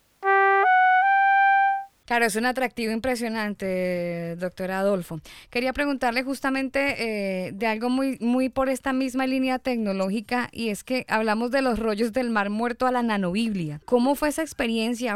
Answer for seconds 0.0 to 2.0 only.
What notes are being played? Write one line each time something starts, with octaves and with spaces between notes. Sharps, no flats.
G4
F#5
G5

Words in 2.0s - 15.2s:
Claro, es un atractivo impresionante, doctor Adolfo. Quería preguntarle justamente de algo muy, muy por esta misma línea tecnológica y es que hablamos de los rollos del Mar Muerto a la nanobiblia. ¿Cómo fue esa experiencia?